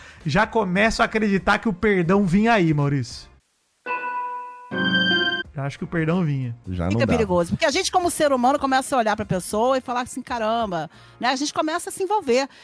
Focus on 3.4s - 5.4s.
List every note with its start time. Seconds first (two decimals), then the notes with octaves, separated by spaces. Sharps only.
3.86 B4 A5 B5
4.71 G#2 C3 F#3 G6
5.11 F4